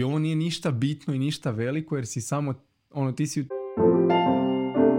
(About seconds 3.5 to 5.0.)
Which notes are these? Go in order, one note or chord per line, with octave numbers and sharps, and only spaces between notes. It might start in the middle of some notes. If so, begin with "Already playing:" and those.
Already playing: G4 C5
A2 F3 C4 A4
G4
F5 A5
C3 G3 C4
C3 A3 D4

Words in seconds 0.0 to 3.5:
ovo nije ništa bitno i ništa veliko jer si samo, ono, ti si u